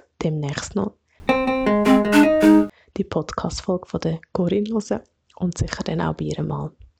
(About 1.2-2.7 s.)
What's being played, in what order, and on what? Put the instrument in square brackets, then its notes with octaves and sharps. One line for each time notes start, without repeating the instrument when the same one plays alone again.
[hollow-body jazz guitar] C4
C4
G#3
[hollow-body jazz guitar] G#3 [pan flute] C4
[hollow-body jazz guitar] G#3
[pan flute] D4
[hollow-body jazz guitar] D#4
[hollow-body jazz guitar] G#3 [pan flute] D#4